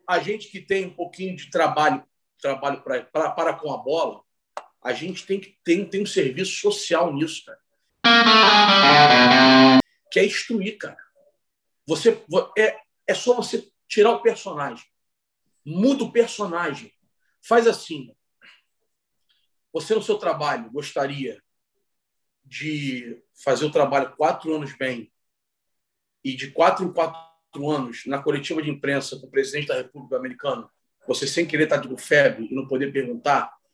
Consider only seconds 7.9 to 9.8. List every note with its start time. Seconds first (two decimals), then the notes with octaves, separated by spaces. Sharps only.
8.05 A#3
8.26 A3
8.43 G3
8.47 G#3
8.68 G3
8.83 C#3
8.89 D3
9.10 B2
9.31 C3